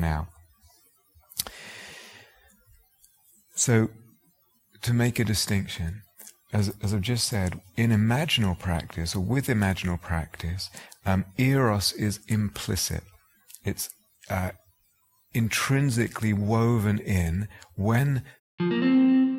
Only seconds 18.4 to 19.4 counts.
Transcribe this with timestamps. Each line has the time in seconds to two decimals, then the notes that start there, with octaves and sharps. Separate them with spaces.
18.60 F3
18.71 A#3
18.82 C4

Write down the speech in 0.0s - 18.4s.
now. So, to make a distinction, as, as I've just said, in imaginal practice or with imaginal practice, um, eros is implicit. It's uh, intrinsically woven in when